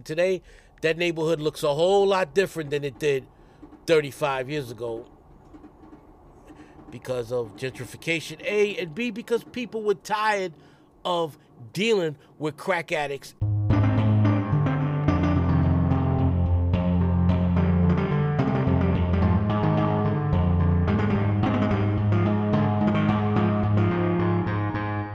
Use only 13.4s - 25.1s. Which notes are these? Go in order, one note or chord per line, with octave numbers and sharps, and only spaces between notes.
G#2
G#2 D4
C4
G#2
G2 D4
D3
C4
G2
F2 D4
D4
C3
D#3
F2
C3
F2
F2
F2
C3
F2
D3 G3
D3
F3
G3
D3
C3 G3
G#3
G3
F2
G3
F2
G3
G#2 F3
G#2
D#3
G#2
D3
F2
D3
G#2 G3
G#3
G#2 G3
G#2 C4
B3
G#3
G#2 G3
G#2
F3
G#2
G#2 D3
G#2
F3
D#3
G#2
G#2 F3
G#2
F3
G#2
G#2
G#2
G#2